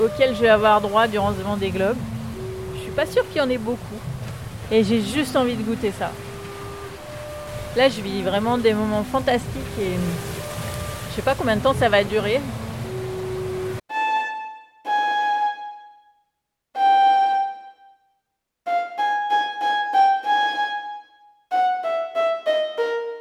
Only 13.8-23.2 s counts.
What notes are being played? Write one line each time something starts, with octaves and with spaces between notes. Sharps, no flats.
A5
G#5
G5
F5
G#5
G#5
G#5
G5
G#5
F#5
E5
E5
D#5
A#4